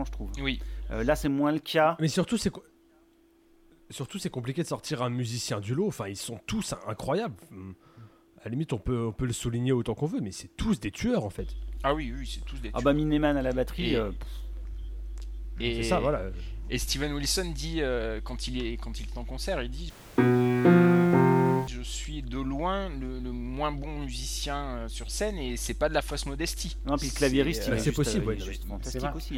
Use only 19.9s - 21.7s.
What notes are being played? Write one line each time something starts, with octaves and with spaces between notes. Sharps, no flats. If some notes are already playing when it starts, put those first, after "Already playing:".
B2
F3
C3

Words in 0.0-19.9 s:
je trouve. Oui. Euh, là, c'est moins le cas. Mais surtout, c'est surtout c'est compliqué de sortir un musicien du lot. Enfin, ils sont tous incroyables la limite, on peut, on peut le souligner autant qu'on veut, mais c'est tous des tueurs en fait. Ah oui, oui, c'est tous des tueurs. Ah bah Mineman à la batterie. Et, euh, c'est ça, voilà. Et Steven Wilson dit, euh, quand, il est, quand il est en concert, il dit